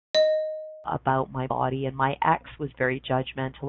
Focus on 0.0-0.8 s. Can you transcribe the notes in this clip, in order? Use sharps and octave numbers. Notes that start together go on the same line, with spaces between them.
D#5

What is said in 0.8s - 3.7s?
about my body, and my ex was very judgmental